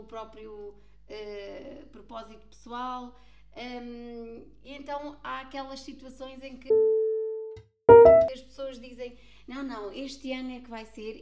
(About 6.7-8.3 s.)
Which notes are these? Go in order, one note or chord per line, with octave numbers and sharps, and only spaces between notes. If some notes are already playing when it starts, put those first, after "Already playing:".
Already playing: A4
A#4
E5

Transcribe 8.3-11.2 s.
as pessoas dizem: Não, não, este ano é que vai ser,